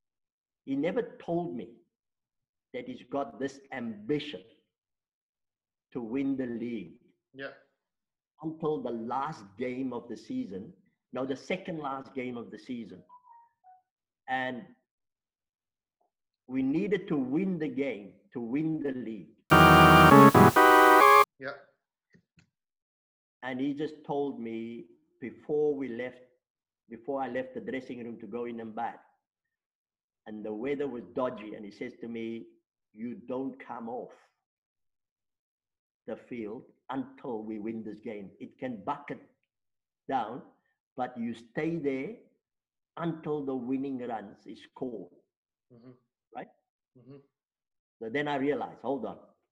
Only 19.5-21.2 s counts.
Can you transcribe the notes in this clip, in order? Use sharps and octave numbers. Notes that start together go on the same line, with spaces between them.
E2 D#3 F#3 G5 D6 F6
C#3 G#3 A3 C#4
G2 B2 E3 F#3 G#3
D#4 F#4 G4 B4
G#4 C#5 C6 D6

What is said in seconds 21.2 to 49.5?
Yeah. And he just told me before we left, before I left the dressing room to go in and back, and the weather was dodgy, and he says to me, You don't come off the field until we win this game. It can bucket down, but you stay there until the winning runs is scored. Mm-hmm. Right? Mm-hmm. So then I realized, hold on,